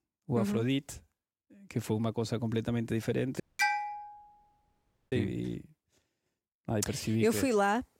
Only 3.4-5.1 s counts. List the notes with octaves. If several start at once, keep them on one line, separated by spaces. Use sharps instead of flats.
G#5 G6 B6 D7